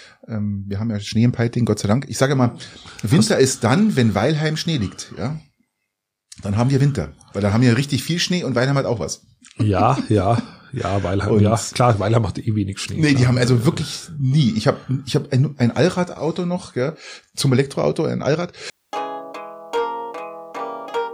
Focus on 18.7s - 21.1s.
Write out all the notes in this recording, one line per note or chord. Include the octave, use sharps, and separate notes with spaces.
C#3 E3 G#3 G#4
E3 G#3
C#3 F3 A#3 A#4
E3 G#3
C#3 E3 G3 A#3
G#4
C#3 G3 A#3 A#4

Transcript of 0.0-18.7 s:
Ähm, wir haben ja Schnee im Peiting, Gott sei Dank. Ich sage mal, Winter ist dann, wenn Weilheim Schnee liegt, ja. Dann haben wir Winter, weil dann haben wir richtig viel Schnee und Weilheim hat auch was. Ja, ja, ja, Weilheim, und ja, klar, Weilheim macht eh wenig Schnee. Nee, klar. die haben also wirklich nie. Ich habe ich hab ein, ein Allradauto noch, gell, zum Elektroauto, ein Allrad